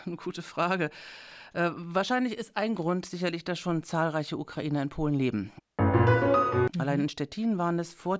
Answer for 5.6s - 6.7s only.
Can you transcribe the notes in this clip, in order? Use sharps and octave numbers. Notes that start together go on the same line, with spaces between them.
A1
A#2
B4
C#4
D#6
B2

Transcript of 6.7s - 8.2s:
Mhm. Allein in Stettin waren es vor